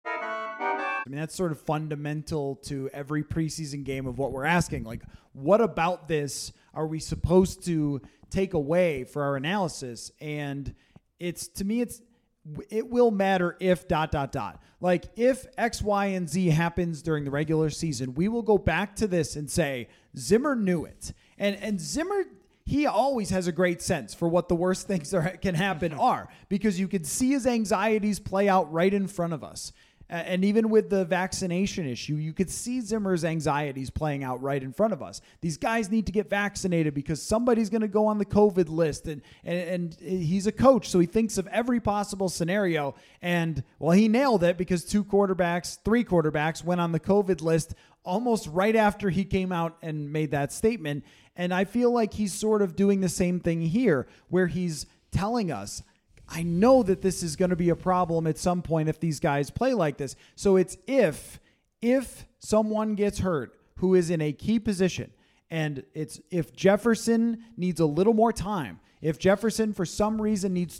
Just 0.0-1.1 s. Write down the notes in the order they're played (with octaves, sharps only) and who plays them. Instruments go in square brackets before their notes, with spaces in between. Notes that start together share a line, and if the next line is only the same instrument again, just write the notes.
[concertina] E4 A4 A#4 D#5 F5
A3 E5 C#6 F#6
B3 D4 D#4 G4 F#5
C#5 G5 A5 D6